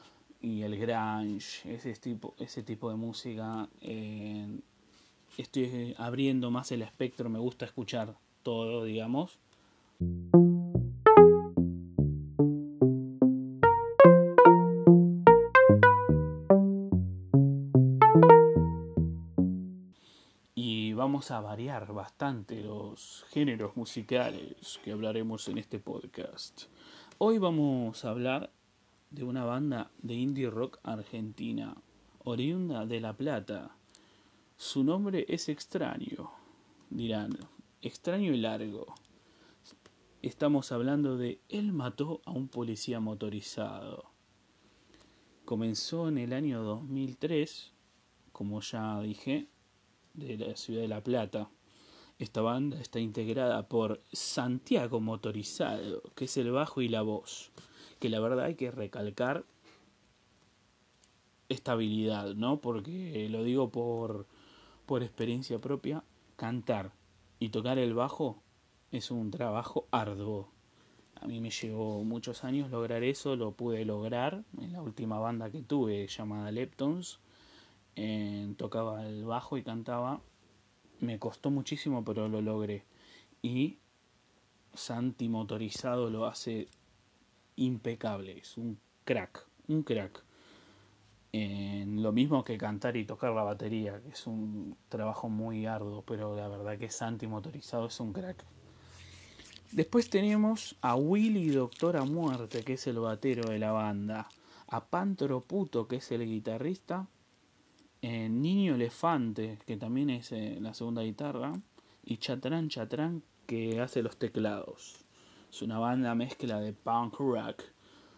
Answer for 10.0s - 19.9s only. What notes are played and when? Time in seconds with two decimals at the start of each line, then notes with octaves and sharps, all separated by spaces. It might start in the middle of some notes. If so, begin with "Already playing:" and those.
Already playing: F2
10.34 F3
10.75 B1
11.06 A4
11.17 F2 G#4
11.57 F2
11.98 D2
12.39 D3
12.81 C3
13.22 C3
13.63 G1 A#4
14.00 C#5
14.04 F3 C5
14.38 B4
14.45 F3 A#4
14.87 F3
15.27 A#1 A#4
15.55 C5
15.69 G#2
15.83 B4
16.09 D#2
16.50 G3
16.92 F#2
17.34 C#3
17.75 C3
18.02 A4
18.15 E3
18.23 B4
18.29 A#4
18.56 E2
18.97 E2
19.38 F#2